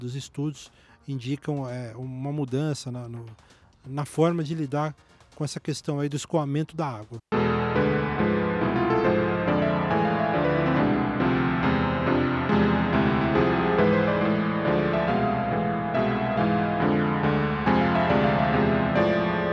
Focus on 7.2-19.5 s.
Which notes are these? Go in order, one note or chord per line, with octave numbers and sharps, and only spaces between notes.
E2 B2 G#3 A4
D2 D3 G#3 B4
G#2 F3 G#3
C2 B2 G#3 E4
F4
A4
G#2 F3 G#3 C5
F2 D3 F3 G#3 D5
E5
A2 E3 G#3 G#5
F5
E5
D2 D3 F3 D5
B4
E4
C4
C2 B2 G#3 D4
D2 C3 F3 C4
E2 C3 G#3
F2 C3 F3 D4
E2 C3 F3 G#3
D2 C3 G#3 E4
E4
E4
C2 C3 F3 G#4
G#2 E3 G#3 B4
C5
D5
A2 E3 G#3
D2 D3 F3 G#3 D5
D5
E5
C2 B2 G#3 F5
A2 E3 G#3
C2 B2 G#3 E5
G#2 E3 G#3 F5
F2 D3 F3 G#3
D2 D3 G#3
F2 C3 F3 G#3 G#5
F5
E5
D2 C3 F3 G#3 D5
F5
E5
E2 C3 F3 G#3
A2 F3 G#3 D5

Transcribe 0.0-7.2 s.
Os estudos indicam é, uma mudança na, no, na forma de lidar com essa questão aí do escoamento da água.